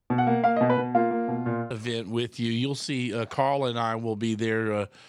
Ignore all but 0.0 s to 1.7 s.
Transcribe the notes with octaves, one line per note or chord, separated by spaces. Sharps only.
B2
F#5
A#3
A#3 F5
D#5
B2
B4
B2
A#3 F4
A#3
B2
A#2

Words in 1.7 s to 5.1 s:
event with you. You'll see uh, Carl and I will be there. Uh,